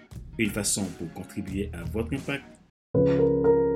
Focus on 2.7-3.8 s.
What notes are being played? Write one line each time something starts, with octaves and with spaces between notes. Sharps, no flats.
C#2 C#3 F3 B4
A#4
A#4